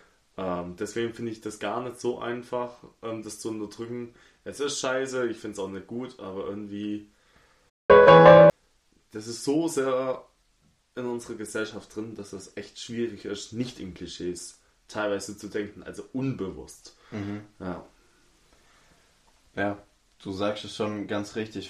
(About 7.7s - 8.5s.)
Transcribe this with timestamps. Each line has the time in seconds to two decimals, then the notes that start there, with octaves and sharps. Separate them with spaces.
7.90 G#3 B4 C#5
8.07 E3 B4 C#5
8.25 C5 D5